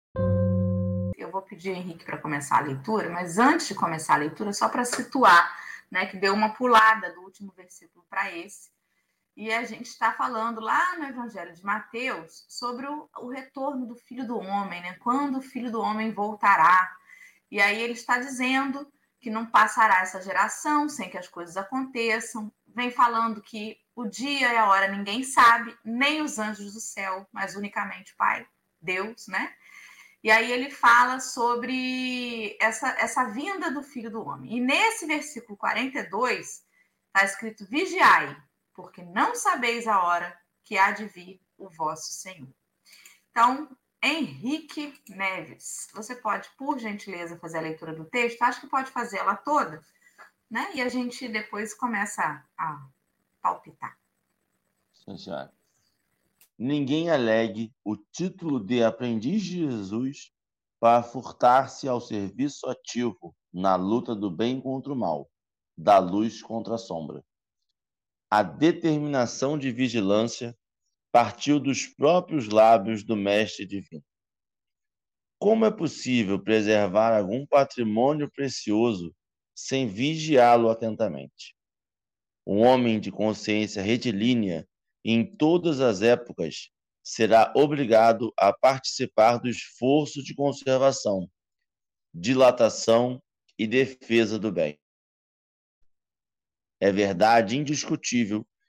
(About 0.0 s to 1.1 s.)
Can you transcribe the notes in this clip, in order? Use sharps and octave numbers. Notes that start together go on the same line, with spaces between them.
A1 G2 F#3 C5